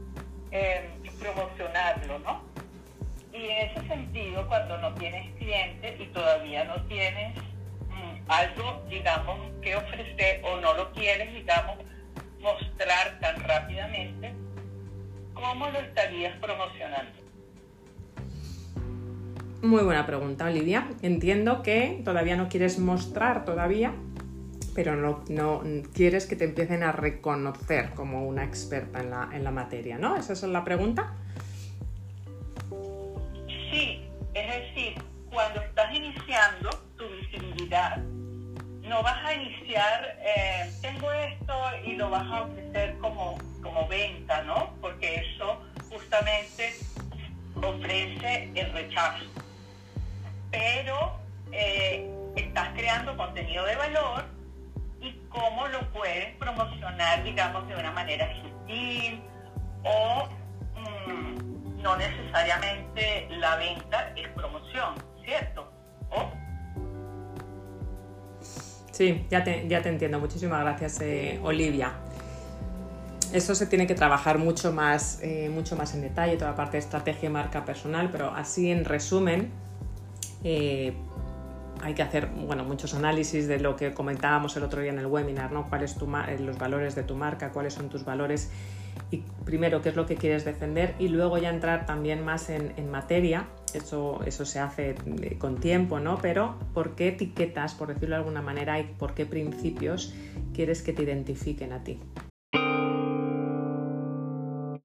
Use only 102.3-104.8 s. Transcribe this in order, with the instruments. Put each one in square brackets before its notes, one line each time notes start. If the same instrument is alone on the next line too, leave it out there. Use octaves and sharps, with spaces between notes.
[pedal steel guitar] D3 C4 A#4 G5 D#6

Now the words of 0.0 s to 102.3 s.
eh, promocionarlo, ¿no? Y en ese sentido, cuando no tienes clientes y todavía no tienes mm, algo, digamos, que ofrecer o no lo quieres, digamos, mostrar tan rápidamente, ¿cómo lo estarías promocionando? Muy buena pregunta, Olivia. Entiendo que todavía no quieres mostrar todavía, pero no, quieres que te empiecen a reconocer como una experta en la, en la materia, ¿no? ¿Esa es la pregunta? Sí, es decir, cuando estás iniciando tu visibilidad, no vas a iniciar, eh, tengo esto y lo vas a ofrecer como, como venta, ¿no? Porque eso justamente ofrece el rechazo pero eh, estás creando contenido de valor y cómo lo puedes promocionar, digamos, de una manera sutil o mm, no necesariamente la venta es promoción, ¿cierto? Sí, ya te, ya te entiendo. Muchísimas gracias, eh, Olivia. Eso se tiene que trabajar mucho más, eh, mucho más en detalle, toda la parte de estrategia y marca personal, pero así en resumen, eh, hay que hacer bueno, muchos análisis de lo que comentábamos el otro día en el webinar, ¿no? cuáles son eh, los valores de tu marca, cuáles son tus valores y primero qué es lo que quieres defender y luego ya entrar también más en, materia, eso, eso se hace eh, con tiempo, ¿no? pero por qué etiquetas, por decirlo de alguna manera, y por qué principios quieres que te identifiquen a ti,